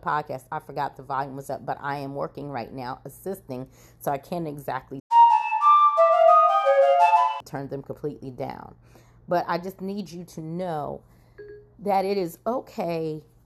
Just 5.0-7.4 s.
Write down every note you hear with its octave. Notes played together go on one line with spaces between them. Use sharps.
A#5
A5
D6
E5
F5
D#6
G5
C#5
F5
A5
B5